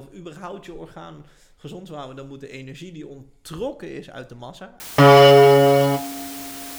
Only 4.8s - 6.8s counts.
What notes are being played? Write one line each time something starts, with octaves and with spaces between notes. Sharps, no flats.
C#3